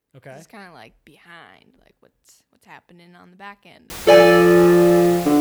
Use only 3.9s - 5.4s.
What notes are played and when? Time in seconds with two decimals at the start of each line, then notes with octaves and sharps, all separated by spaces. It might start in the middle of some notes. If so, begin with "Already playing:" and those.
4.07 F3 A4 D5 G#5
5.26 D3